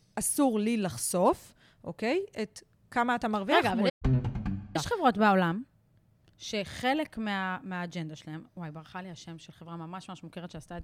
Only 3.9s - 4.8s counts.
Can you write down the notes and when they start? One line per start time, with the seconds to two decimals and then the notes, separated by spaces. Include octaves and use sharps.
4.04 C3
4.13 B2
4.24 A#2
4.35 A2
4.46 G2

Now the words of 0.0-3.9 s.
אסור לי לחשוף, אוקיי? את כמה אתה מרוויח רגע, אבל מולה.